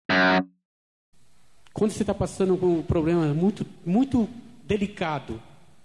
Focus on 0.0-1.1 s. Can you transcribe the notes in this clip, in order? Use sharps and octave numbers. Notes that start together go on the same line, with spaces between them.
F#2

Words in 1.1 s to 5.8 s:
Quando você está passando por um problema muito, muito delicado,